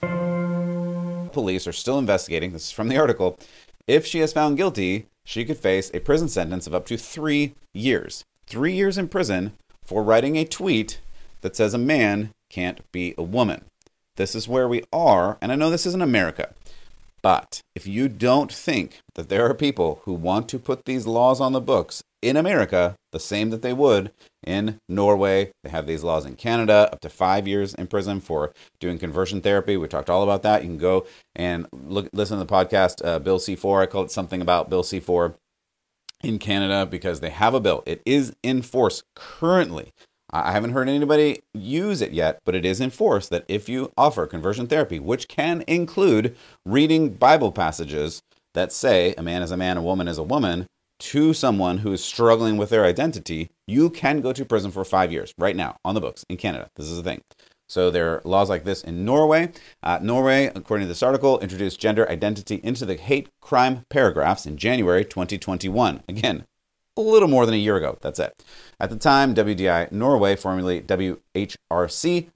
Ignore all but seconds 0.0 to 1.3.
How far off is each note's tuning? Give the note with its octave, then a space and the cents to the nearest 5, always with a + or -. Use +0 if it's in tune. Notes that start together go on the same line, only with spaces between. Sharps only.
F3 -5 C5 +0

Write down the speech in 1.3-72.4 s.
police are still investigating, this is from the article, if she is found guilty, she could face a prison sentence of up to three years. Three years in prison for writing a tweet that says a man can't be a woman. This is where we are, and I know this isn't America, but if you don't think that there are people who want to put these laws on the books in America, the same that they would in Norway, they have these laws in Canada, up to five years in prison for doing conversion therapy. We talked all about that. You can go and look, listen to the podcast, uh, Bill C4. I call it something about Bill C4 in Canada because they have a bill. It is in force currently I haven't heard anybody use it yet, but it is enforced that if you offer conversion therapy, which can include reading Bible passages that say a man is a man, a woman is a woman, to someone who is struggling with their identity, you can go to prison for five years right now on the books in Canada. This is the thing. So there are laws like this in Norway. Uh, Norway, according to this article, introduced gender identity into the hate crime paragraphs in January 2021. Again, a little more than a year ago. That's it. At the time, WDI Norway, formerly WHRC